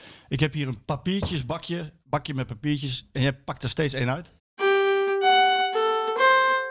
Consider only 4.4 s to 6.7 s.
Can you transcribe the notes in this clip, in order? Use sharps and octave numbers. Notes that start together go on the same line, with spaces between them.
G4
F#5
A4
C5